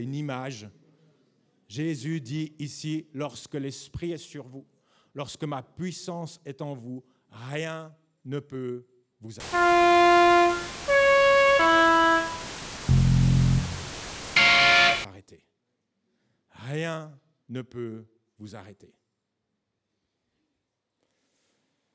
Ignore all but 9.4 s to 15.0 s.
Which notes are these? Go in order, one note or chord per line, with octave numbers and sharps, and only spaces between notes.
F4
C#5
E4
F1
F4 C#5